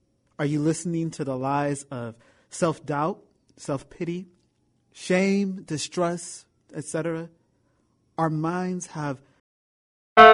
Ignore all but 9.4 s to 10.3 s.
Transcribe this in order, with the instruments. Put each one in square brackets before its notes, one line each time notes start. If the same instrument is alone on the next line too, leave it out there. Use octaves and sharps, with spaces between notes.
[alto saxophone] A3 [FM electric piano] F5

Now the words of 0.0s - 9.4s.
Are you listening to the lies of self doubt, self pity, shame, distrust, etc.? Our minds have